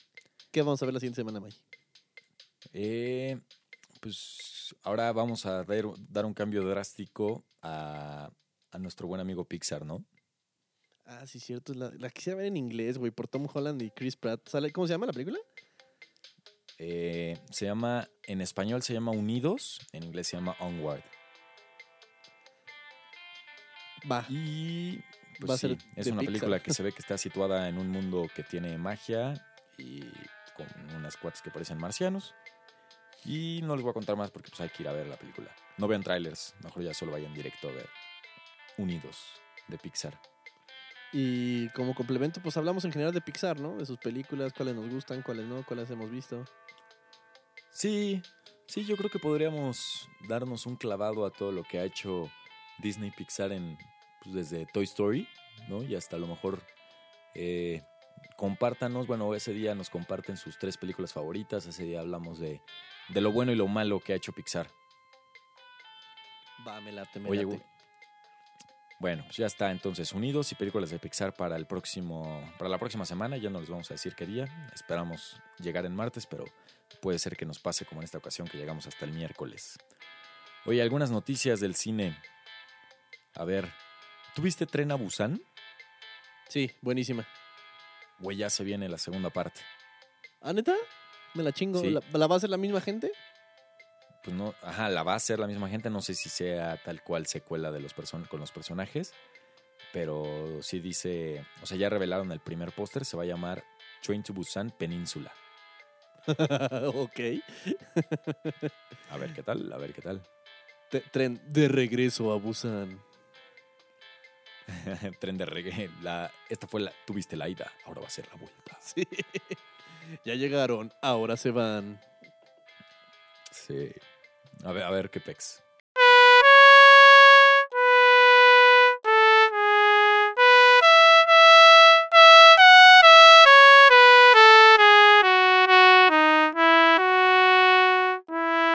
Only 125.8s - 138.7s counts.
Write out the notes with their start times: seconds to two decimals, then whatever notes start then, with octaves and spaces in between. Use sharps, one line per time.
125.98 B4
126.42 C#5
127.74 B4
129.06 A4
129.51 G#4
130.38 B4
130.82 E5
131.26 E5
132.14 E5
132.59 F#5
133.03 E5
133.46 C#5
133.90 B4
134.34 A4
134.78 G#4
135.23 F#4
135.67 F#4
136.10 D#4
136.55 E4
136.98 F#4
138.31 E4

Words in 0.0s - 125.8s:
¿Qué vamos a ver la siguiente semana, May? Eh, pues ahora vamos a ver- dar un cambio drástico a, a nuestro buen amigo Pixar, ¿no? Ah, sí, cierto. La, la quisiera ver en inglés, güey, por Tom Holland y Chris Pratt. ¿Sale- ¿Cómo se llama la película? Eh, se llama, en español se llama Unidos, en inglés se llama Onward. Va. Y pues Va a ser es una Pixar. película que se ve que está situada en un mundo que tiene magia y con unas cuates que parecen marcianos. Y no les voy a contar más porque pues hay que ir a ver la película. No vean trailers, mejor ya solo vayan directo a ver Unidos de Pixar. Y como complemento, pues hablamos en general de Pixar, ¿no? De sus películas, cuáles nos gustan, cuáles no, cuáles hemos visto. Sí, sí, yo creo que podríamos darnos un clavado a todo lo que ha hecho Disney Pixar en, pues, desde Toy Story, ¿no? Y hasta a lo mejor eh, compártanos, bueno, ese día nos comparten sus tres películas favoritas, ese día hablamos de, de lo bueno y lo malo que ha hecho Pixar. Va, me late, me Oye, late. Bueno, pues ya está entonces unidos y películas de Pixar para el próximo, para la próxima semana. Ya no les vamos a decir qué día. Esperamos llegar en martes, pero puede ser que nos pase como en esta ocasión que llegamos hasta el miércoles. Oye, algunas noticias del cine. A ver, ¿tuviste Tren a Busan? Sí, buenísima. Güey, ya se viene la segunda parte. ¿Ah, neta? ¿Me la chingo? Sí. ¿La, la va a hacer la misma gente? Pues no, ajá, la va a hacer la misma gente. No sé si sea tal cual secuela de los person con los personajes, pero sí dice, o sea, ya revelaron el primer póster, se va a llamar Train to Busan Península. ok. A ver qué tal, a ver qué tal. Tren de regreso a Busan. Tren de reggae. La, esta fue la, tuviste la ida, ahora va a ser la vuelta. Sí. Ya llegaron, ahora se van. Sí. A ver, a ver qué pex.